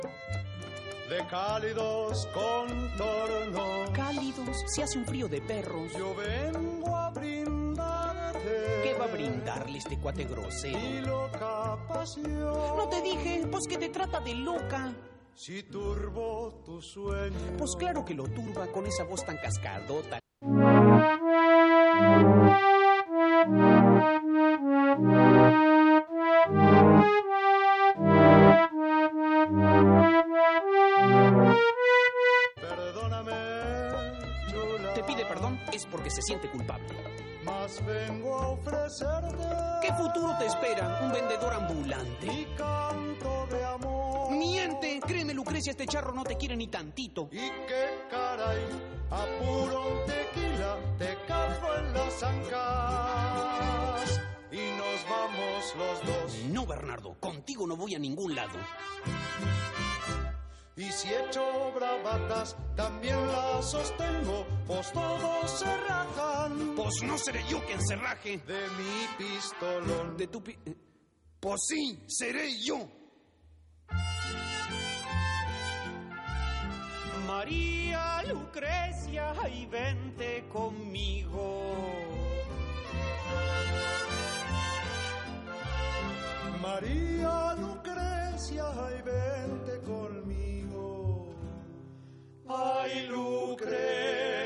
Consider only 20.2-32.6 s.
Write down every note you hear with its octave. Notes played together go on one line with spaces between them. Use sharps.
A#2 G#3 C#4
D#4
E4
G#2 G3
G4
E4
A#2 G3 D#4
D#4
D#4
C#4
B2 G3 D#4
E4
G2 D#3 G#3 G4
G#4
G4
G2 D#3 G3 E4
D#4
D#4
G2 G3 D#4
E4
E4
G4
B2 G3
A#4
B4
B4